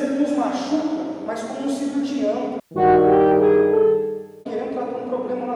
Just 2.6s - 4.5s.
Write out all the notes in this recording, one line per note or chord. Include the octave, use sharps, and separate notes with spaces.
G2 D#3 G3 F#4
G4
G#4
A4